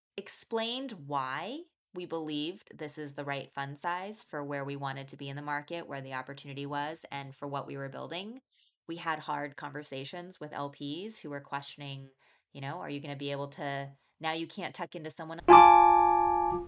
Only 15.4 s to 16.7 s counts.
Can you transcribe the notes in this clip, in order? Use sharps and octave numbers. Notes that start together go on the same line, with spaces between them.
F4 G#5 A5 D6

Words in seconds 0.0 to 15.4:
explained why we believed this is the right fund size for where we wanted to be in the market, where the opportunity was, and for what we were building. We had hard conversations with LPs who were questioning, you know, are you going to be able to now you can't tuck into someone